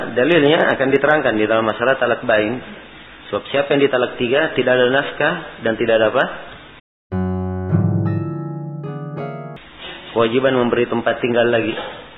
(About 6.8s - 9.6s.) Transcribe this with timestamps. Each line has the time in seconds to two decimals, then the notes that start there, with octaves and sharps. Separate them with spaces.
7.12 F#2
7.69 G#2 B2 D3 E3 F3 G3
8.05 G#5 E6 A6 A#6
8.83 B3 D4 G#4
9.16 A#3 G#4 C#5 E5 F5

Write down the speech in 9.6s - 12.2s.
Kewajiban memberi tempat tinggal lagi.